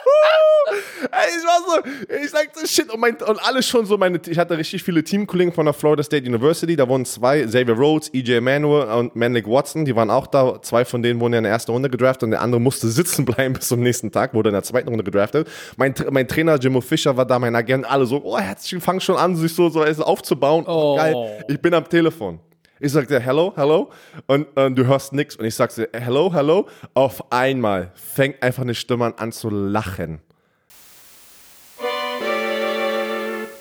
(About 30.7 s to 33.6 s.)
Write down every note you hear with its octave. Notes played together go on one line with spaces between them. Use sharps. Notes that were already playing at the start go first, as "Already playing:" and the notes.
B3 D5 C6
A3 F4 G4 A4 C#5 D5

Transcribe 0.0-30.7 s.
Ey, ich war so, ich sagte shit und, mein, und alles schon so meine, ich hatte richtig viele Teamkollegen von der Florida State University, da wurden zwei, Xavier Rhodes, EJ Manuel und Manlik Watson, die waren auch da, zwei von denen wurden ja in der ersten Runde gedraftet und der andere musste sitzen bleiben bis zum nächsten Tag, wurde in der zweiten Runde gedraftet. Mein, mein Trainer Jimmo Fischer war da, mein Agent, alle so, oh, herzlich, fang schon an, sich so, so aufzubauen. Oh. Geil, ich bin am Telefon. Ich sagte, hello, hello. Und, und du hörst nichts. Und ich sagte, hello, hello. Auf einmal fängt einfach eine Stimme an zu lachen.